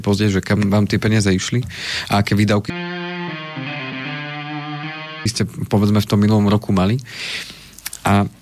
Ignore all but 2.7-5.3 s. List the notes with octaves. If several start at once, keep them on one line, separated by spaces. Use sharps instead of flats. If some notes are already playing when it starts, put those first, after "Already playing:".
Already playing: F3
D#3
C3
D3
C3
C3
D3
D#3